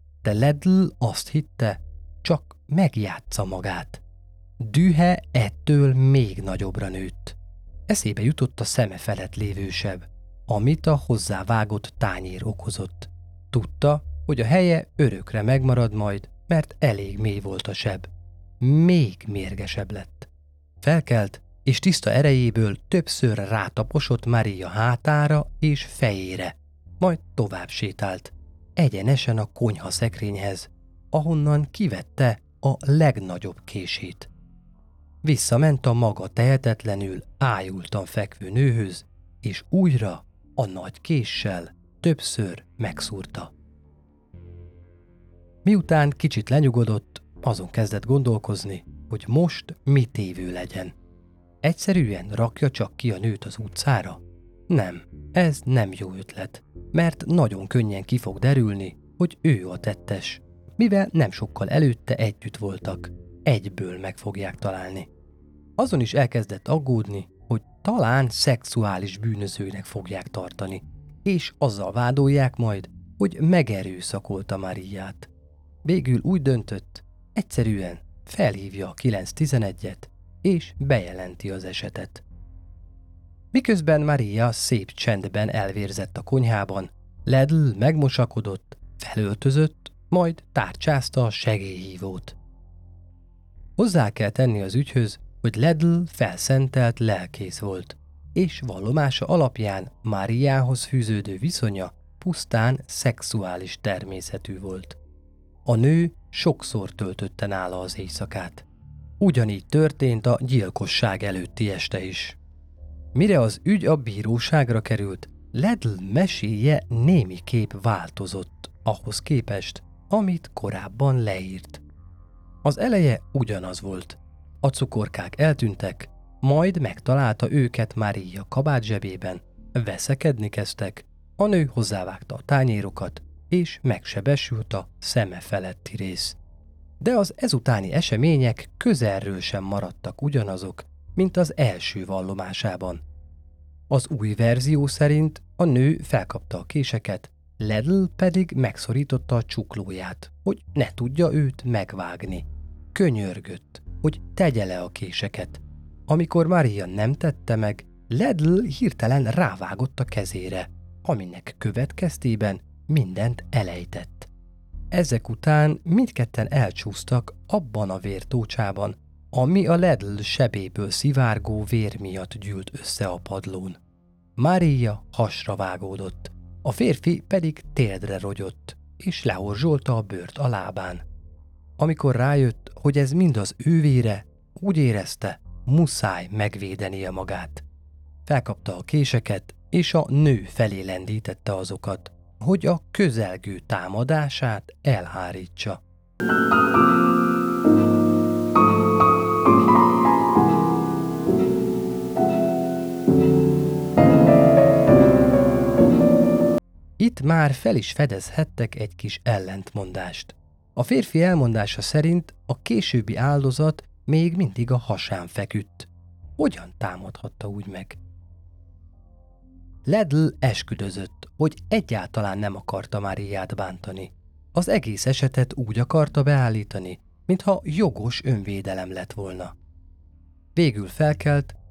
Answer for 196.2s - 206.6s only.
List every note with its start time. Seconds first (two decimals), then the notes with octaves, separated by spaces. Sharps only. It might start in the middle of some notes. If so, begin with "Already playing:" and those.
Already playing: A#2 F#3 A3 F6 G6
196.29 E6 F#6
196.51 D#6 F6
196.74 C3 F3 A#3 D6 E6
197.64 G#2 F3 A#3 D#4
198.55 G#2 F3 A3 C#6 D#6
199.00 C#6 D#6
199.45 A#2 F3 G#3 C#4 C6 D6
199.68 B5
199.75 A#5 C6
200.05 G#5 A#5
200.35 C2 C3 E3 G#3 F#5 G#5
201.26 C2 B2 F#3 A3
202.16 C3 F3 G#3 E5 F#5
203.07 F2 D3 F#3
203.97 D#2 C#3 E3 A3 C4 D#5 F5
204.27 D5 E5
204.57 C#5 D#5
204.87 C#2 B2 G3 C4 D5
205.33 C#5
205.78 E2 C3 F3 A#3 D4 C#5
206.00 D5
206.23 D5
206.41 D5